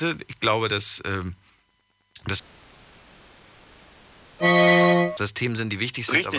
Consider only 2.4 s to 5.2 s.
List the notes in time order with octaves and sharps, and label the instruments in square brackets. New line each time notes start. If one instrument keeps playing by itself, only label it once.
[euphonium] F3 [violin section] D#5 C#6 B6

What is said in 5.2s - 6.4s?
das Themen sind, die wichtig sind, Richtig,